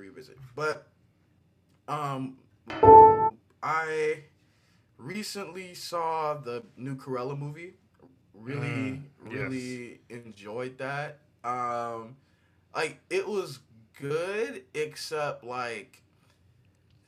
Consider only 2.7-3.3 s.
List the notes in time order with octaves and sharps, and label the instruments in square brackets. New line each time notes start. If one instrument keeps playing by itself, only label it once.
[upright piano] A4